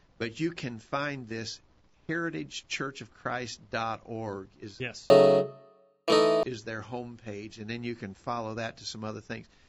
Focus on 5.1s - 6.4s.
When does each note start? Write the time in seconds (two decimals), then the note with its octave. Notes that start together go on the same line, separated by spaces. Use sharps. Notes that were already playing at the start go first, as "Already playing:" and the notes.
Already playing: C#3 F#3 A3 D#4
6.08 E3 A3 D#4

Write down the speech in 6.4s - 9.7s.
is their homepage, and then you can follow that to some other things.